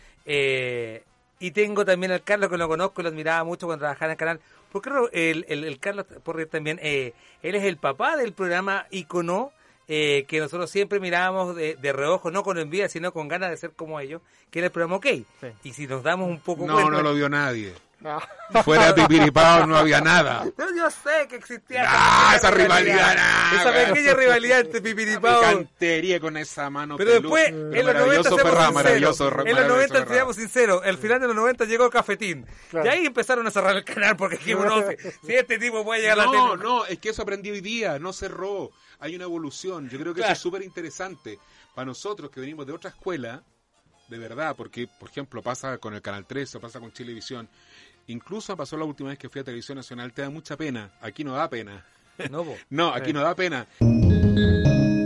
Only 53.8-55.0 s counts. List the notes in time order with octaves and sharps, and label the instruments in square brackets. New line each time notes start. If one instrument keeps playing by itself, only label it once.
[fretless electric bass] A#2 [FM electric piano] D#4
[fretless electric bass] F2
[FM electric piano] G#3
[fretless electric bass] G#2
[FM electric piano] G#3
[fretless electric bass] F2
[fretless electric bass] C#3 [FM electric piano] D#4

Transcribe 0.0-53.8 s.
Eh, y tengo también al Carlos, que lo conozco y lo admiraba mucho cuando trabajaba en el canal. Porque el, el, el Carlos Porrier también, eh, él es el papá del programa Icono. Eh, que nosotros siempre mirábamos de, de reojo, no con envidia, sino con ganas de ser como ellos, que era el programa OK. Y si nos damos un poco No, cuenta- no lo vio nadie. Fuera de Pipiripao no había nada. Pero yo sé que existía Ah, esa rivalidad, nah, esa pequeña rivalidad entre Pipiripao. Cantería con esa mano Pero después, en los 90 Maravilloso seamos Ferrá, sinceros. maravilloso, En los maravilloso 90 Ferrá. seamos sinceros. El final de los 90 llegó Cafetín. Claro. Y ahí empezaron a cerrar el canal porque que uno, si, si este tipo puede llegar a la No, tele. no, es que eso aprendí hoy día, no cerró. Hay una evolución. Yo creo que Claro. eso es súper interesante. Para nosotros que venimos de otra escuela, de verdad, porque, por ejemplo, pasa con el Canal 13, pasa con Chilevisión. Incluso pasó la última vez que fui a Televisión Nacional, te da mucha pena. Aquí no da pena. No, aquí no da pena.